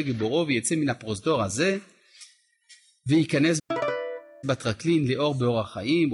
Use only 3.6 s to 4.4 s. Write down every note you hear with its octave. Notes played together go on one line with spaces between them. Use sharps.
E4
B4
D5
B4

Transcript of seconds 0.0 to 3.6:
בבורו ויצא מן הפרוזדור הזה וייכנס